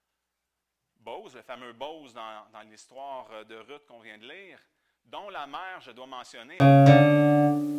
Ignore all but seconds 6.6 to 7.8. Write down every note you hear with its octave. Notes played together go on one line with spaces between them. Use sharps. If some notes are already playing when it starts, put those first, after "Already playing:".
Already playing: C#3
D3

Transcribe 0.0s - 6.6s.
Bose, le fameux Bose dans, dans l'histoire de Ruth qu'on vient de lire, dont la mère, je dois mentionner,